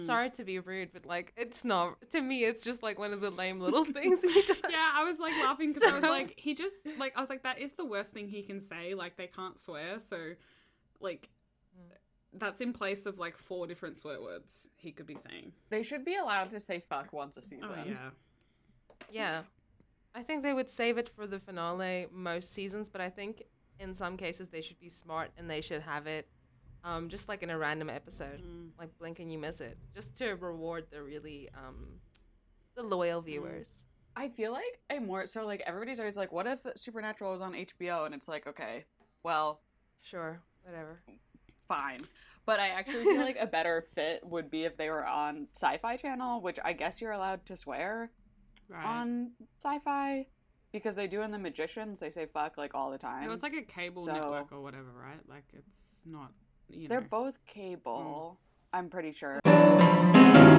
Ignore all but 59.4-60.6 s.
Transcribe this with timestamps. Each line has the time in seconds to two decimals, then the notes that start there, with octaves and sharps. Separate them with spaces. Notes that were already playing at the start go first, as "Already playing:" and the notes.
59.45 E3 F#3 D4
59.79 F3 B5
60.14 G#3 B3 C4
60.34 G2 D#3 C#4 E4 F#4 F5